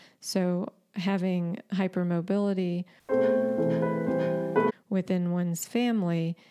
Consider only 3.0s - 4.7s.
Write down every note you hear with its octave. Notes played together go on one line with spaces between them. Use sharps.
B2 A3 C4 C5
C3 E3 A3 C5
B4
E3 G3 C4 C5
B2 A3 B4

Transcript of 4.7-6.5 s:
within one's family